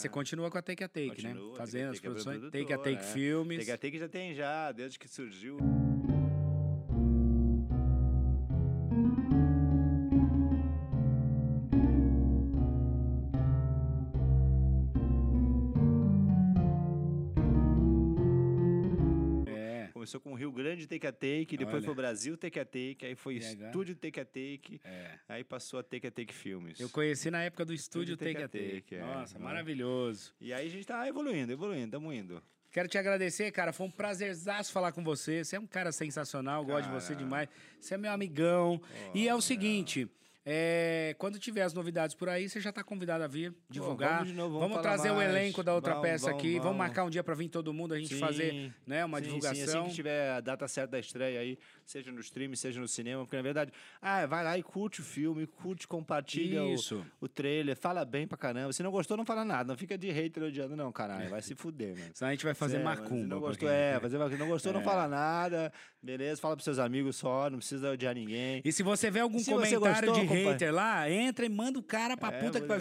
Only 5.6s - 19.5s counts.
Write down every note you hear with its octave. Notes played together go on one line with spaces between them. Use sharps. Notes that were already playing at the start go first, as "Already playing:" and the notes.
Already playing: D2 C3 C#4
C#4
F#2 D3 C4
C2 A#2
C2 B2
E2 C3
A#3
B3
C4
D#2 D3 C#4
C#4
D#2 C#3 C#4
C4
C#4
C4
D2 C3
C2 A#2 C#4
D4
C#4
C#2 B2
D2 C3
C2 C3
C2 A#2 C4
B3
F#2 D3 A#3
G3
F#3
F2 D3 F3
C2 A#2 D#3
D3
D#3
E3
F2 C3 F3
F3
F#3
F3
C#2 C#3 E3